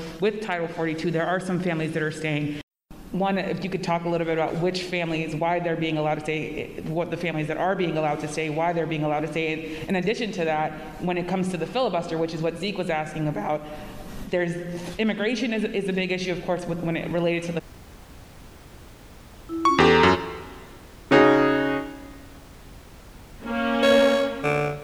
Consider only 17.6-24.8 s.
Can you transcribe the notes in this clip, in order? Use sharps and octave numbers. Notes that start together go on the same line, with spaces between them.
E4
C#4 F4 C#6
E2 G4 A4
A#5
F#2 F4 F#4
C#3 C#4 D#4 F#4 G#4
A#3 C#4
C#5
D3